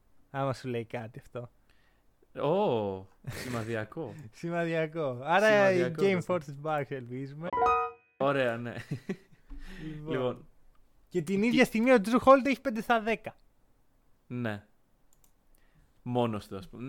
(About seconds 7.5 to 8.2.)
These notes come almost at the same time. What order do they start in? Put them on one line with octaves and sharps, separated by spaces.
B5 A#4 F#5 D#6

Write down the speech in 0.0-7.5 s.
Άμα σου λέει κάτι αυτό. Ω, σημαδιακό. Σημαδιακό. Άρα η Σημαδιακό Game αυτό. Four is Bucks ελπίζουμε.